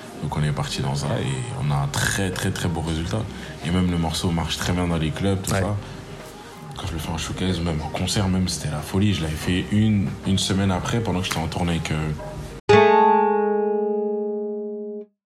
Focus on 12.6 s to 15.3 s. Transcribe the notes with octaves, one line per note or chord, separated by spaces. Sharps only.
G#3 A3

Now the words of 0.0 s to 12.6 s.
Donc on est parti dans ça et on a un très très très beau résultat. Et même le morceau marche très bien dans les clubs, tout Ouais. ça. Quand je le fais en showcase, même en concert, même c'était la folie. Je l'avais fait une, une semaine après pendant que j'étais en tournée avec, euh,